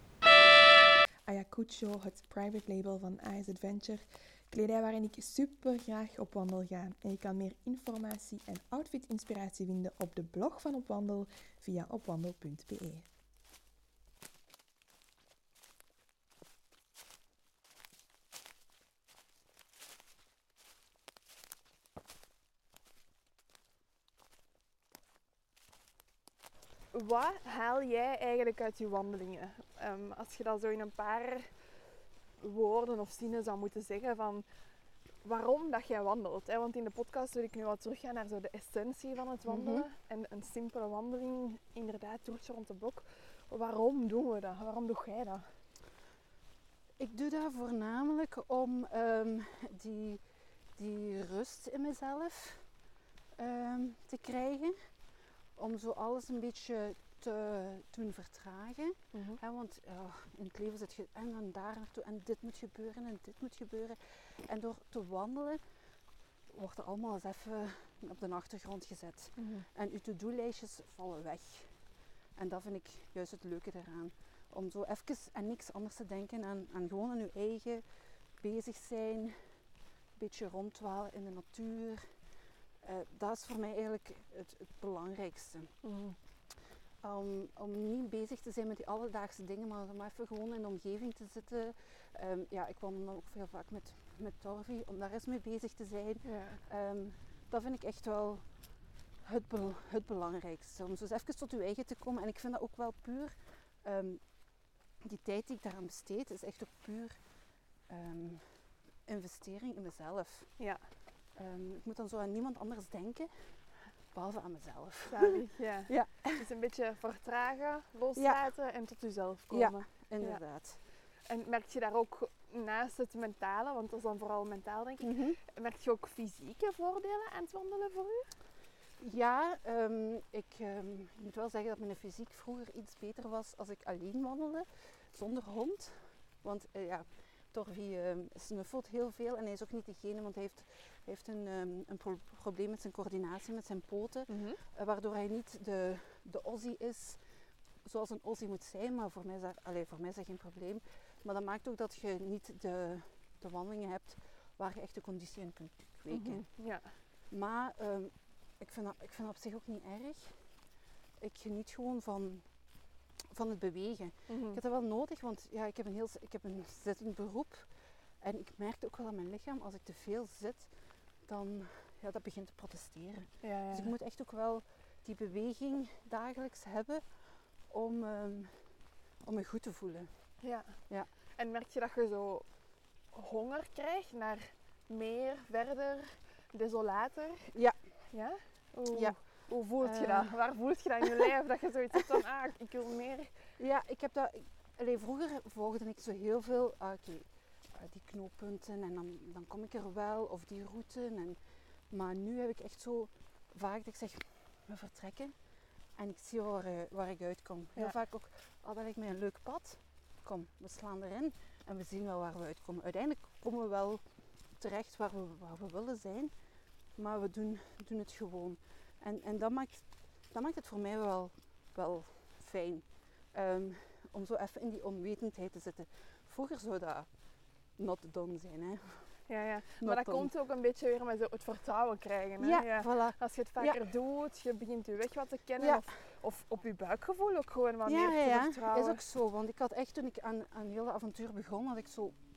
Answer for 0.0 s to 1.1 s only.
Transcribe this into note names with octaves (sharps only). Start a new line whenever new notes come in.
D5 E5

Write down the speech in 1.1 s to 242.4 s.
Ayacucho, het private label van Ice Adventure. Kledij waarin ik super graag op wandel ga. En je kan meer informatie en outfit-inspiratie vinden op de blog van Opwandel via opwandel.be. Wat haal jij eigenlijk uit je wandelingen? Ehm, als je dat zo in een paar woorden of zinnen zou moeten zeggen van waarom dat jij wandelt. Hè? Want in de podcast wil ik nu wat teruggaan naar zo de essentie van het wandelen. Mhm. En een simpele wandeling, inderdaad, toertje rond de blok. Waarom doen we dat? Waarom doe jij dat? Ik doe dat voornamelijk om ehm, die, die rust in mezelf ehm, te krijgen. Om zo alles een beetje te doen vertragen. Hè, want ja, in het leven zit je en dan daar naartoe en dit moet gebeuren en dit moet gebeuren. En door te wandelen wordt er allemaal eens even op de achtergrond gezet. En je to-do-lijstjes vallen weg. En dat vind ik juist het leuke eraan. Om zo even aan niks anders te denken en, en gewoon aan je eigen bezig zijn. Een beetje rondwalen in de natuur. Eh, dat is voor mij eigenlijk het, het belangrijkste. Om, om niet bezig te zijn met die alledaagse dingen, maar om even gewoon in de omgeving te zitten. Ehm, ja, ik wandel ook veel vaak met, met Torvi, om daar eens mee bezig te zijn. Ja. Ehm, dat vind ik echt wel het, het belangrijkste. Om zo eens even tot uw eigen te komen. En ik vind dat ook wel puur, ehm, die tijd die ik daaraan besteed, is echt ook puur investering in mezelf. ja, Ehm, ik moet dan zo aan niemand anders denken, behalve aan mezelf. zalig. Ja. Ja. Dus een beetje vertragen, loslaten en tot jezelf komen. Inderdaad. En merk je daar ook naast het mentale, want dat is dan vooral mentaal denk ik, Mhm. merk je ook fysieke voordelen aan het wandelen voor u? Ja, ehm, ik, ehm, ik moet wel zeggen dat mijn fysiek vroeger iets beter was als ik alleen wandelde, zonder hond. Want eh, ja, Torvi ehm, snuffelt heel veel en hij is ook niet degene, want hij heeft, heeft een, ehm, een pro- probleem met zijn coördinatie, met zijn poten. eh, waardoor hij niet de, de Aussie is zoals een Aussie moet zijn. Maar voor mij, is dat, voor mij is dat geen probleem. Maar dat maakt ook dat je niet de, de wandelingen hebt waar je echt de conditie in kunt kweken. Mhm. Ja. Maar ehm, ik, vind dat, ik vind dat op zich ook niet erg. Ik geniet gewoon van, van het bewegen. Mhm. Ik heb dat wel nodig, want ja, ik, heb een heel, ik heb een zittend beroep. En ik merkte ook wel aan mijn lichaam, als ik te veel zit, dan ja, dat begint te protesteren. Ja, ja. Dus ik moet echt ook wel die beweging dagelijks hebben om, ehm, om me goed te voelen. Ja. Ja. En merk je dat je zo honger krijgt naar meer, verder, desolater? Ja. Ja? Hoe, Ja. Hoe voelt je Eh. dat? Waar voelt je dat in je lijf? Dat je zoiets hebt van, ah, ik wil meer. Ja, ik heb dat. ik- allee, vroeger volgde ik zo heel veel. ah, oké, ah, die knooppunten en dan, dan kom ik er wel, of die route. En, maar nu heb ik echt zo vaak dat ik zeg, we vertrekken en ik zie waar, eh, waar ik uitkom. Heel Ja. vaak ook, al dat lijkt mij een leuk pad. Kom, we slaan erin en we zien wel waar we uitkomen. Uiteindelijk komen we wel terecht waar we, waar we willen zijn, maar we doen, doen het gewoon. En, en dat, maakt, dat maakt het voor mij wel, wel fijn. Ehm, om zo even in die onwetendheid te zitten. Vroeger zou dat not done zijn. Hè? Ja, ja. Maar dat done. komt ook een beetje weer met het vertrouwen krijgen. Hè? Ja, voilà. Als je het vaker doet, je begint je weg wat te kennen. Ja. Of, of op je buikgevoel ook gewoon wat Ja, meer te ja. vertrouwen. is ook zo. Want ik had echt toen ik aan, aan heel dat avontuur begon, had ik zo